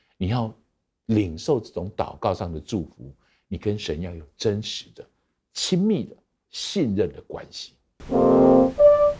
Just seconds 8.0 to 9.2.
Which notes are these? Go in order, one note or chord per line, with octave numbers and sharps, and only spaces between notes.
F2 C3 A#3 C4
D5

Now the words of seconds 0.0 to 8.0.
你要领受这种祷告上的祝福，你跟神要有真实的、亲密的、信任的关系，